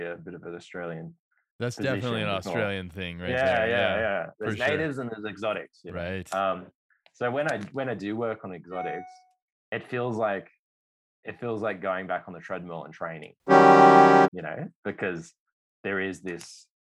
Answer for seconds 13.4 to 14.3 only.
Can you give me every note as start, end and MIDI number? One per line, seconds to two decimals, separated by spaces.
13.49 14.25 51
13.49 14.25 54
13.49 14.25 55
13.49 14.25 61
13.49 14.25 67